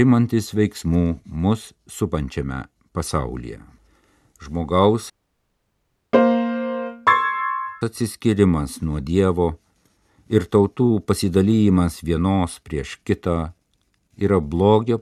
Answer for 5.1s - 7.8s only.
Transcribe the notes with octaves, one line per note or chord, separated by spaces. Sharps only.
A#3 C5
C6 C#6 E6 G#6 A6 C7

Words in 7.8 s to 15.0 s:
atsiskirimas nuo Dievo ir tautų pasidalymas vienos prieš kitą yra blogio